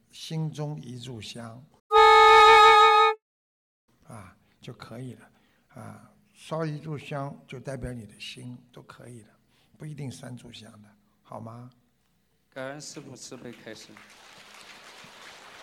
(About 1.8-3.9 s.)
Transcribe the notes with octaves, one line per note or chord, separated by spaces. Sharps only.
A4 G#5 D#6